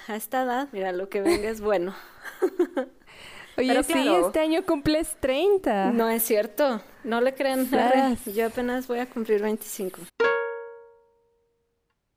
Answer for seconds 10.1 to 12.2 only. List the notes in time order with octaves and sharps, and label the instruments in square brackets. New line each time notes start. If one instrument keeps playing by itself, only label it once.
[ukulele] A#4 C#5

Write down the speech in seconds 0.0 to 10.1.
A esta edad, mira, lo que venga es bueno. Oye, Pero sí, claro. este año cumples 30. No es cierto, no le crean. Yo apenas voy a cumplir 25.